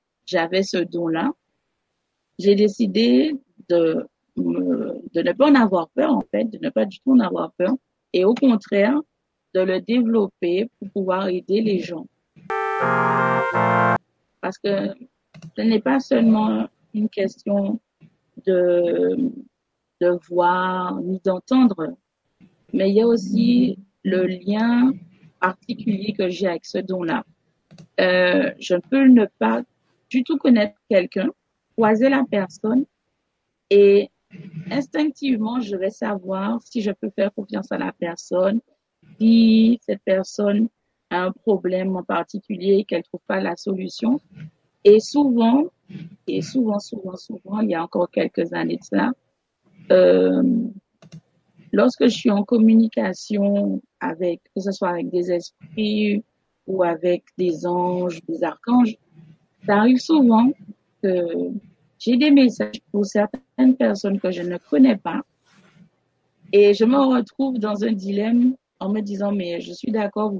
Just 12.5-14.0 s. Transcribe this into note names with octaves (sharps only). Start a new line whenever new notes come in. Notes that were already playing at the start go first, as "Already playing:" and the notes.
Already playing: G4 A4
C3 F3 A#3 G#4 A#4
A#4 C5
A#2 F3 A3 A#4 C5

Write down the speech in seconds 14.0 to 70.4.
Parce que ce n'est pas seulement une question de, voir ni d'entendre, mais il y a aussi le lien particulier que j'ai avec ce don-là. Euh, je peux ne pas du tout connaître quelqu'un, croiser la personne et instinctivement, je vais savoir si je peux faire confiance à la personne, si cette personne un problème en particulier, qu'elle trouve pas la solution. Et souvent, et souvent, souvent, souvent, il y a encore quelques années de ça, euh, lorsque je suis en communication avec, que ce soit avec des esprits ou avec des anges, des archanges, ça arrive souvent que j'ai des messages pour certaines personnes que je ne connais pas et je me retrouve dans un dilemme en me disant, mais je suis d'accord, vous